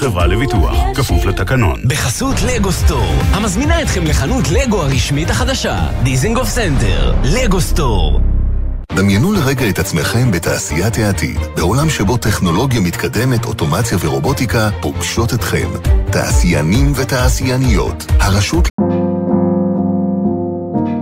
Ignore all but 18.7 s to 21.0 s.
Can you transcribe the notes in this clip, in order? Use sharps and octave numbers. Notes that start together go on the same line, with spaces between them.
G2 F3 C4
G2 F3 C4
G2 F3 C4
G2 F3 C4
G2 D#3 A#3 D#4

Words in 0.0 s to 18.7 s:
חברה לביטוח, כפוף לתקנון. בחסות לגו סטור, המזמינה אתכם לחנות לגו הרשמית החדשה, דיזינגוף סנטר, לגו סטור. דמיינו לרגע את עצמכם בתעשיית העתיד, בעולם שבו טכנולוגיה מתקדמת, אוטומציה ורובוטיקה פוגשות אתכם. תעשיינים ותעשייניות, הרשות